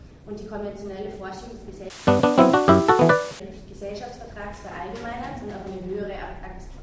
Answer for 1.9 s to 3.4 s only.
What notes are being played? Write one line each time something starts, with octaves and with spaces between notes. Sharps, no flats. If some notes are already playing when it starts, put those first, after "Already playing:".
G2 B3 D4
B3 D4
F#3 B3 C4 E4
D4 F#4
F#2 E4 G4
F#4 A4
E3 B3
B4 D5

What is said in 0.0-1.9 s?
und die konventionelle Forschung des